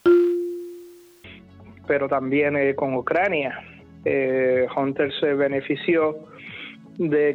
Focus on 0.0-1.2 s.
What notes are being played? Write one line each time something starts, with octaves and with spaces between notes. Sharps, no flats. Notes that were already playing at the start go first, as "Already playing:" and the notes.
F4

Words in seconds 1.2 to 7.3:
pero también eh, con Ucrania, Hunter se benefició de